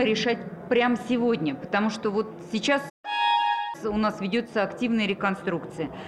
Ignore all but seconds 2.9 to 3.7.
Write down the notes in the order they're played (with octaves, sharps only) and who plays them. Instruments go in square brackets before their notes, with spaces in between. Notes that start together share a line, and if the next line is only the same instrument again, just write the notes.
[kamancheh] G#5 A#5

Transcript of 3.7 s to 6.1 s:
у нас ведется активная реконструкция.